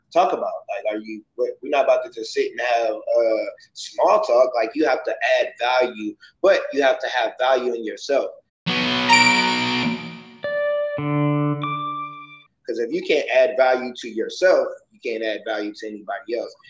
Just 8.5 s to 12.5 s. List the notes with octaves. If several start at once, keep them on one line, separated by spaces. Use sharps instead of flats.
F#3 B3
A#5 D7
D5
D3
D6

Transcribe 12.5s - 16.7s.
Because if you can't add value to yourself, you can't add value to anybody else.